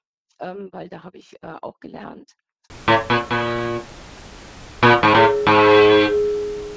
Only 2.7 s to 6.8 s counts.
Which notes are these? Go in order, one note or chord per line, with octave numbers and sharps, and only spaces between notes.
A2
A#2
A#2
A#2
G#2
A2
G#2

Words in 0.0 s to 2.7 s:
ähm, weil da habe ich äh, auch gelernt,